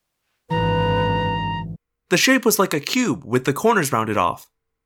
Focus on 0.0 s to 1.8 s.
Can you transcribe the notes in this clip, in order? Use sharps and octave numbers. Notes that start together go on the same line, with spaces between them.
G#1 F#2 D3 E3 B4 A#5 A#6